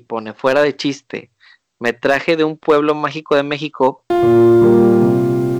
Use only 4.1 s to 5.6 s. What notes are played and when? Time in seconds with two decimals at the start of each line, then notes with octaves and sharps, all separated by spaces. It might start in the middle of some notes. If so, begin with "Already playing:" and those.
Already playing: F4
4.22 A#2
4.61 G3 A#3
5.01 C3